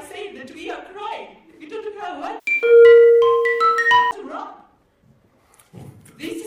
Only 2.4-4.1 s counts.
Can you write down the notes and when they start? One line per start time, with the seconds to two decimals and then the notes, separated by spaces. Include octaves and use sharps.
2.47 D7
2.63 A#4
2.85 B6
3.22 C6
3.45 B6
3.60 E6
3.78 A#6
3.91 B5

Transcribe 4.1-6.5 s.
to run. This